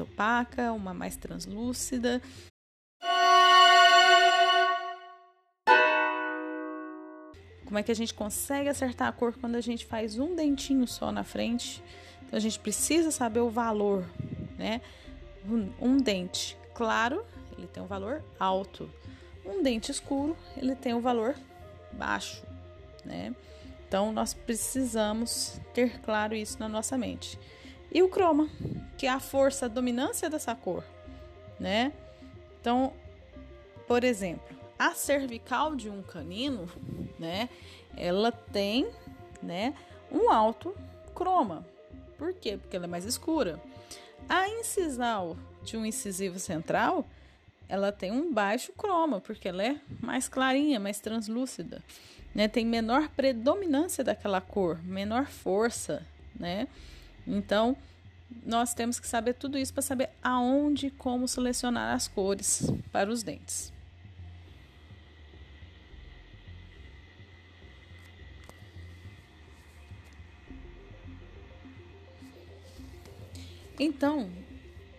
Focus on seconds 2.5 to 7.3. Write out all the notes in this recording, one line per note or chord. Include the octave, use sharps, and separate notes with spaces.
F#4 F5 F#6
D#4 F#4 B4 A5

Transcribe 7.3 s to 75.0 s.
Como é que a gente consegue acertar a cor quando a gente faz um dentinho só na frente? Então a gente precisa saber o valor, né? Um, um dente claro, ele tem um valor alto. Um dente escuro, ele tem um valor baixo, né? Então nós precisamos ter claro isso na nossa mente. E o croma, que é a força, a dominância dessa cor, né? Então, por exemplo, a cervical de um canino, né? Ela tem, né, um alto croma. Por quê? Porque ela é mais escura. A incisal de um incisivo central, ela tem um baixo croma, porque ela é mais clarinha, mais translúcida, né? Tem menor predominância daquela cor, menor força, né? Então, nós temos que saber tudo isso para saber aonde e como selecionar as cores para os dentes. Então,